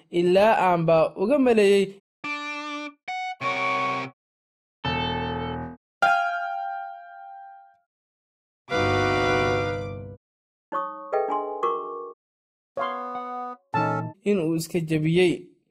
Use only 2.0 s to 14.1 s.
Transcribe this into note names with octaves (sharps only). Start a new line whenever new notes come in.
D4
F#5
C3 A#4 C#5 F#5 C#6
E1 A4
F5 G5 G#5 F6
G1 C2 D#4 F#4 B4 F5 D6
D#4 C#5 C#6 D#6
G#4 A4 B4 D#5 E5 G5
D4 G#5 C6
F#4 A#4 C#6 D6
B3 C#5 F5 C6
F#5
A#2 E3 C#4 D#4 A4 A5